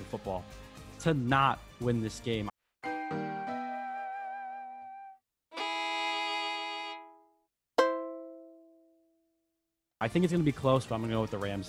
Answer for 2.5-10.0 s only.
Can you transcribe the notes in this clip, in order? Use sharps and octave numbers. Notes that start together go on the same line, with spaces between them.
D#4 B4 G5 C7
D#3 G3 A#3
B3 D#5 E5
E4 G#4
E4 C5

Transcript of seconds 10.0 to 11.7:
I think it's going to be close, but I'm going to go with the Rams